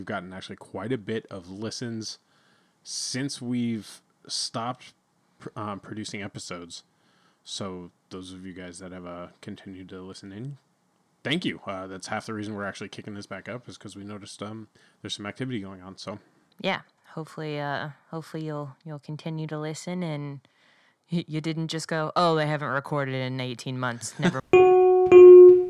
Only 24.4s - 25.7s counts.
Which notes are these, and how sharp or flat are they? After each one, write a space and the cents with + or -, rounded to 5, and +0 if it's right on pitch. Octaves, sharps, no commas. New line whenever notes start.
F#4 -10
F#4 -45